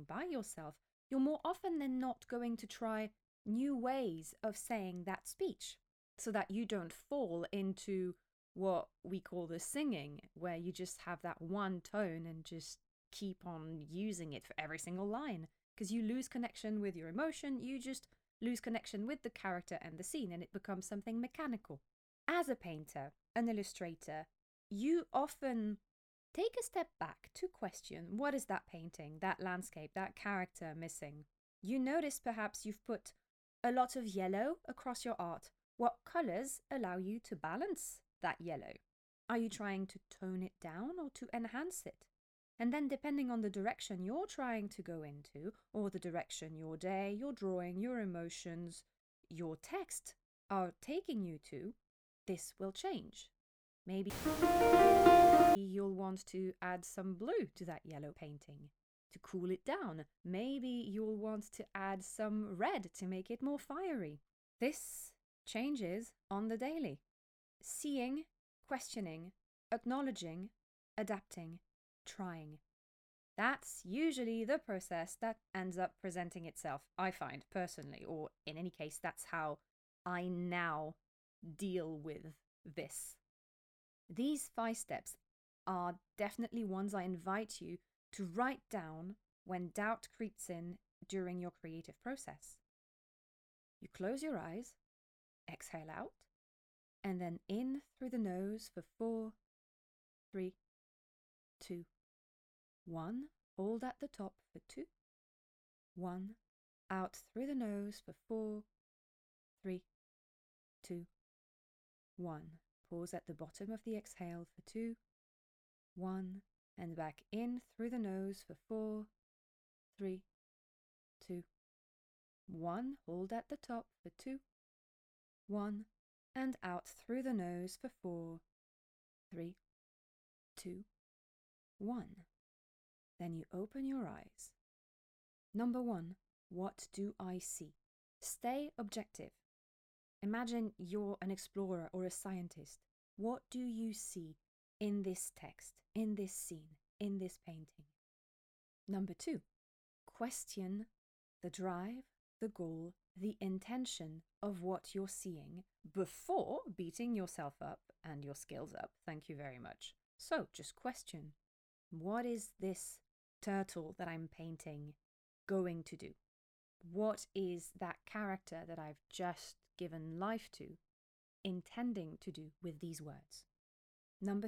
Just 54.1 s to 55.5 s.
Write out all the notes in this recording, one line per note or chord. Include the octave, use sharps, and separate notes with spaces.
D#4
F4
A#4
F4
G4
F4
D#4
F4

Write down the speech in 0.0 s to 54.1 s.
by yourself, you're more often than not going to try new ways of saying that speech so that you don't fall into what we call the singing, where you just have that one tone and just keep on using it for every single line. Because you lose connection with your emotion, you just lose connection with the character and the scene, and it becomes something mechanical. As a painter, an illustrator, you often take a step back to question what is that painting, that landscape, that character missing. You notice perhaps you've put a lot of yellow across your art. What colors allow you to balance that yellow? Are you trying to tone it down or to enhance it? And then, depending on the direction you're trying to go into, or the direction your day, your drawing, your emotions, your text are taking you to, this will change. Maybe